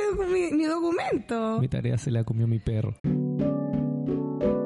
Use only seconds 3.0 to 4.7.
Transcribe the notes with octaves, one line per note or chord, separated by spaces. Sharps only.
D3 F#3 B3
G#3 C#4 G#4 D5
D3 G#3 B3
C#4 F#4 A4
G#3 B3 F#4 B4 D5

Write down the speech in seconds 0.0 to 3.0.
mi, mi- mi documento? Mi tarea se la comió mi perro.